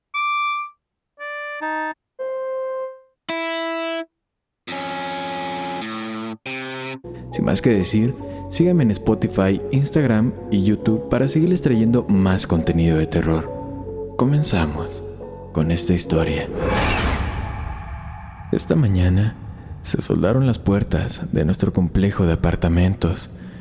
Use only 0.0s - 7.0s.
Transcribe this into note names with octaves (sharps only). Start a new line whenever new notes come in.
D6
D5
D#4 A5
C5
E4
F2 C#4
A2
C3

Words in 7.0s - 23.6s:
Sin más que decir, síganme en Spotify, Instagram y YouTube para seguirles trayendo más contenido de terror. Comenzamos con esta historia. Esta mañana se soldaron las puertas de nuestro complejo de apartamentos.